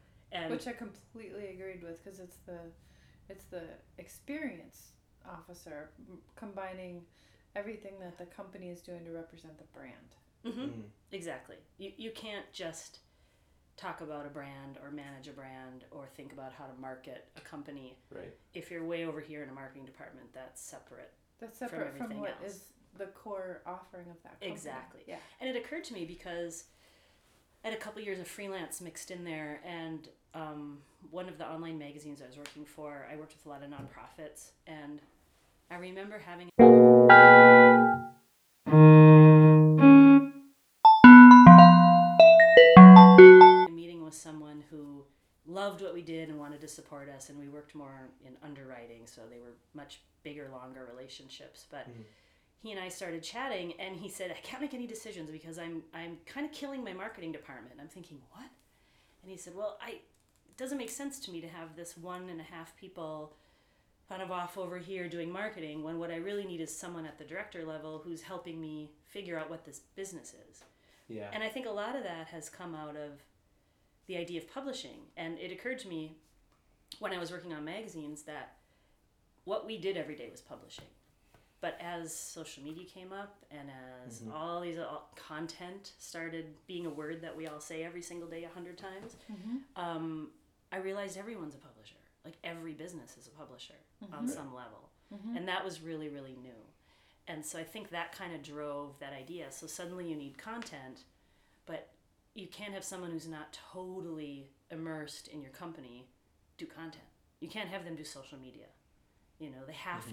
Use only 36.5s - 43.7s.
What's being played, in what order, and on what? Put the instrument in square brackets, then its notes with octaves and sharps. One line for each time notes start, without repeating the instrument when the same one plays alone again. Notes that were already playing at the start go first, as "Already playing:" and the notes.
[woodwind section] B2 [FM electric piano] A#3 F#4 G#4
[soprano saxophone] B4 [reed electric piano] G5 G#5 F6
[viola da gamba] D#3
C#4
[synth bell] A5
B3
B5
F3
F5
E5
A#6
B4
F#3
A5
F#4
A5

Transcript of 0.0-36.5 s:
And Which I completely agreed with because it's the it's the experience officer m- combining everything that the company is doing to represent the brand. Mhm, Mm. exactly. You you can't just talk about a brand or manage a brand or think about how to market a company Right. if you're way over here in a marketing department that's separate That's separate from, everything what else. is the core offering of that. Company. Exactly. Yeah. And it occurred to me because I had a couple years of freelance mixed in there, and um, one of the online magazines I was working for, I worked with a lot of nonprofits, and I remember having